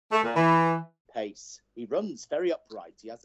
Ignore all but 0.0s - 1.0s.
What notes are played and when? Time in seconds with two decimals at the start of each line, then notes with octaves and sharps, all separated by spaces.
0.12 A3
0.24 A#2
0.36 E3